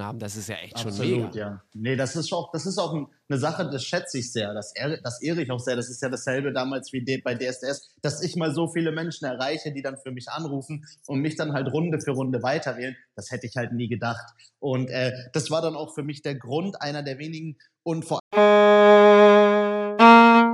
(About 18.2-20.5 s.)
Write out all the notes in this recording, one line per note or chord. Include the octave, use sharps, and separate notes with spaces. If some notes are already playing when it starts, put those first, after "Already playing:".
G#3
A#3